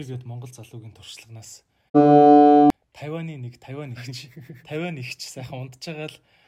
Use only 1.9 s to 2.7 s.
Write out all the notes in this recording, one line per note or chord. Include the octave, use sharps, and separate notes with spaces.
D3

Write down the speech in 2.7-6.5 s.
Тайваны нэг Тайван ихч Тайван ихч сайхан ундж байгаа л